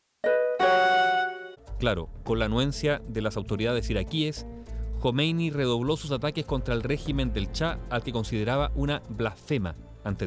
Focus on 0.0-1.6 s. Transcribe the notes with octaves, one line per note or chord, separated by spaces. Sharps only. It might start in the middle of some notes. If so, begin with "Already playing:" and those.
B4 D#5
F#4 G4 C#5 F#5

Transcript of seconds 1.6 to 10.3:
Claro, con la anuencia de las autoridades iraquíes, Khomeini redobló sus ataques contra el régimen del Shah al que consideraba una blasfema ante